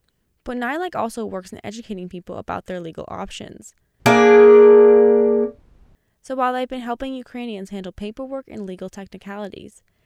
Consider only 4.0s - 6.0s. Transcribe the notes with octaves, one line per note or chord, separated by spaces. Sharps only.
A#3 D4 G#4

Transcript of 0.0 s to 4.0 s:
But NYLAG also works in educating people about their legal options.